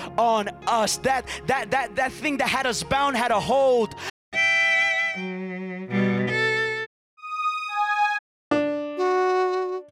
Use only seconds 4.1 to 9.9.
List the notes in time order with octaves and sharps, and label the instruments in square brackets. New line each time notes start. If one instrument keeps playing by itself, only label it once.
[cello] E5 G5
F#3
B2 G3
A4
[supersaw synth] D#6
G#5
[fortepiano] D4
[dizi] F#4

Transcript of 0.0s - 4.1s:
on us. That that that that thing that had us bound had a hold